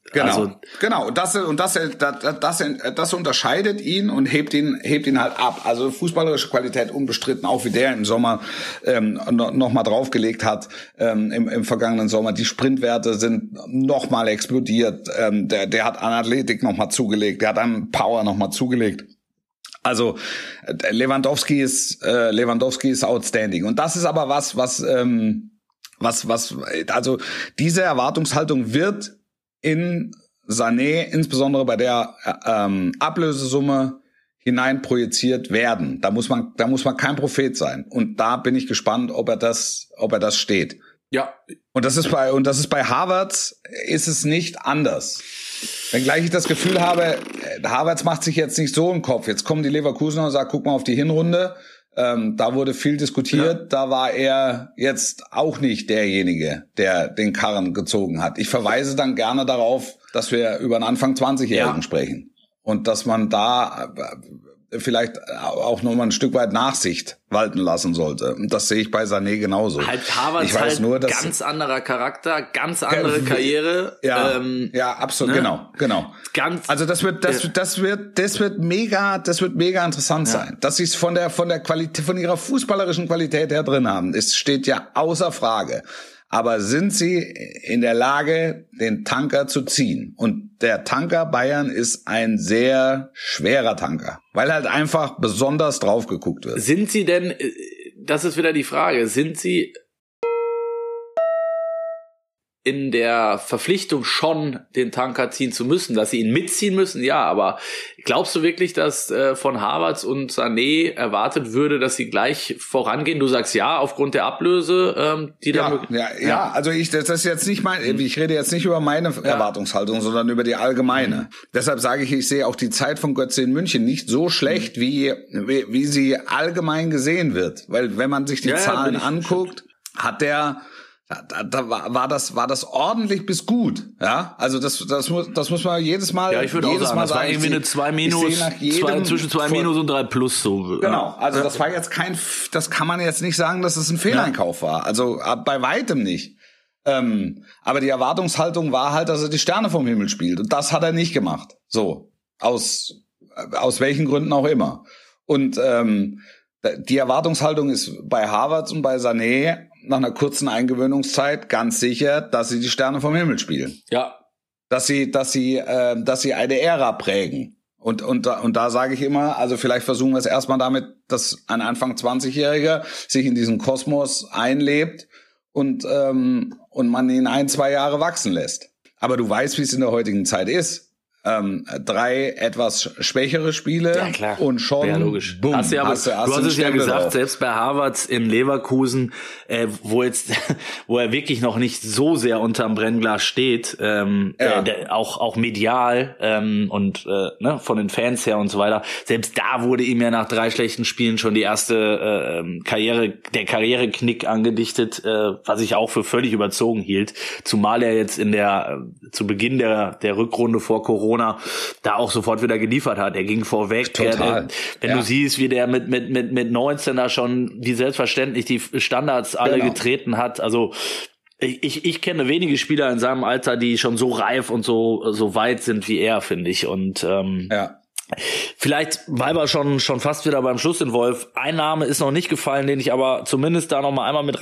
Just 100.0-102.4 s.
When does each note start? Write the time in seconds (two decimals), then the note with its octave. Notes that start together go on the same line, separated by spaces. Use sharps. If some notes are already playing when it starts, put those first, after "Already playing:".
100.23 A#4
101.17 E5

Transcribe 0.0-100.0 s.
Genau, also, genau. Und das und das, das, das, das unterscheidet ihn und hebt ihn hebt ihn halt ab. Also fußballerische Qualität unbestritten, auch wie der im Sommer ähm, noch mal draufgelegt hat ähm, im, im vergangenen Sommer. Die Sprintwerte sind noch mal explodiert. Ähm, der der hat an Athletik noch mal zugelegt, der hat an Power noch mal zugelegt. Also Lewandowski ist äh, Lewandowski ist outstanding und das ist aber was was ähm, was was also diese Erwartungshaltung wird in Sané insbesondere bei der äh, ähm, Ablösesumme hinein projiziert werden. Da muss man da muss man kein Prophet sein und da bin ich gespannt, ob er das ob er das steht. Ja. Und das ist bei und das ist bei Harvards ist es nicht anders. Wenngleich ich das Gefühl habe, äh, Havertz macht sich jetzt nicht so im Kopf. Jetzt kommen die Leverkusener und sagen, guck mal auf die Hinrunde. Ähm, da wurde viel diskutiert. Ja. Da war er jetzt auch nicht derjenige, der den Karren gezogen hat. Ich verweise dann gerne darauf, dass wir über einen Anfang 20-Jährigen ja. sprechen. Und dass man da vielleicht auch noch mal ein Stück weit Nachsicht walten lassen sollte. Und das sehe ich bei Sané genauso. Halt Harvard ich weiß halt nur, dass ganz anderer Charakter, ganz andere Karriere. Ja, ähm, ja, absolut, ne? genau, genau. Ganz. Also das wird, das, das wird, das wird mega, das wird mega interessant ja. sein, dass sie es von der, von der Qualität, von ihrer fußballerischen Qualität her drin haben. Es steht ja außer Frage. Aber sind sie in der Lage, den Tanker zu ziehen? Und der Tanker Bayern ist ein sehr schwerer Tanker, weil halt einfach besonders drauf geguckt wird. Sind sie denn, äh, das ist wieder die Frage, sind sie